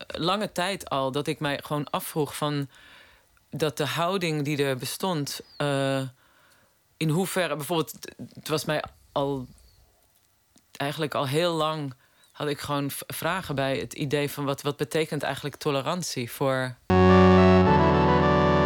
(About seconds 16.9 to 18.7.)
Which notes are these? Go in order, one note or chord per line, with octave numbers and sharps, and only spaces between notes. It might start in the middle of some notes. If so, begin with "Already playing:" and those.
Already playing: F#2 F#3
D5
D5
E5
E2 D3 F#3 A4
E4
A4
B4
D5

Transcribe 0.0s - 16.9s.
lange tijd al dat ik mij gewoon afvroeg van dat de houding die er bestond, eh, in hoeverre bijvoorbeeld, het was mij al eigenlijk al heel lang had ik gewoon vragen bij het idee van wat, wat betekent eigenlijk tolerantie voor